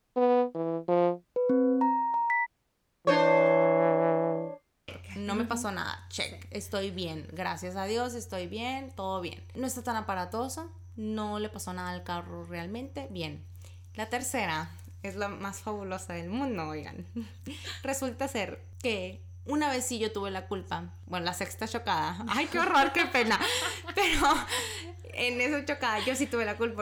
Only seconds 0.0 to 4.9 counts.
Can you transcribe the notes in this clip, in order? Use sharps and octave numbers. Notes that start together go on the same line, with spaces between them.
B3
E3
F3
B4
C4
A#5
A#5
B6
E3 D4 C5 C#5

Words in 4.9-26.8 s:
Check. No me pasó nada. Check. Estoy bien. Gracias a Dios, estoy bien. Todo bien. No está tan aparatoso. No le pasó nada al carro realmente. Bien. La tercera es la más fabulosa del mundo, oigan. Resulta ser que una vez sí yo tuve la culpa. Bueno, la sexta chocada. Ay, qué horror, qué pena. Pero en esa chocada yo sí tuve la culpa.